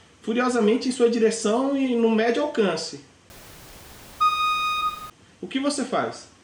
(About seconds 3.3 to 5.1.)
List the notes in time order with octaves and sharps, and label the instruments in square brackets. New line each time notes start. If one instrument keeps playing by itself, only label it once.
[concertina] D#6